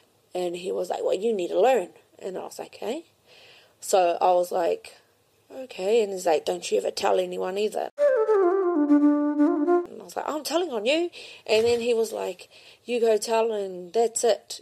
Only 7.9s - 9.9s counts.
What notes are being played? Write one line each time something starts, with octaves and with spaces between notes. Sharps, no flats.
D5
C5
A4
A4
G4
F4
G4
F4
D4
D4
D4
D4
F4
D4
F4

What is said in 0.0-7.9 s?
And he was like, well, you need to learn. And I was like, okay. So I was like, okay. And he's like, don't you ever tell anyone either.